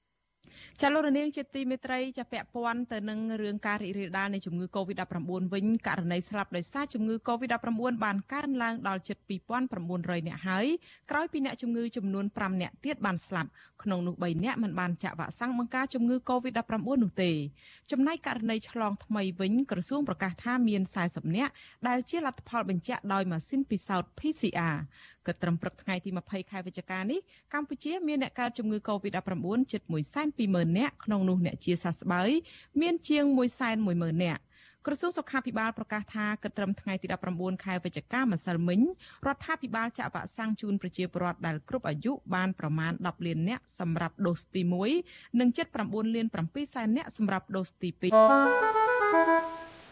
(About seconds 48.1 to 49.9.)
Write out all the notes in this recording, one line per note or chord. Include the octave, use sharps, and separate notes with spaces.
A3
C#4
B4
A4
A4
B4
G#4
E4
E4